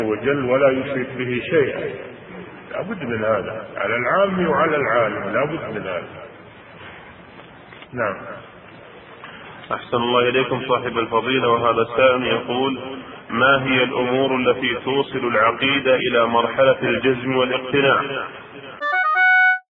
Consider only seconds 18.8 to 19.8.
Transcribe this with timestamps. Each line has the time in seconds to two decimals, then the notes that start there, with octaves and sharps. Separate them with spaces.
18.81 D5
18.93 F#5
19.04 D#5
19.15 F#5